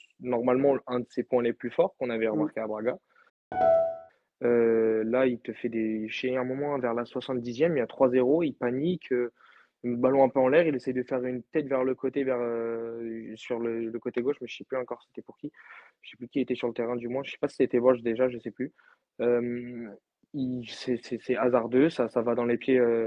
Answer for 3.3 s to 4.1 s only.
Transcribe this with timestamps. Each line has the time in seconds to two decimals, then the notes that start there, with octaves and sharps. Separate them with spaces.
3.52 F#5
3.61 E5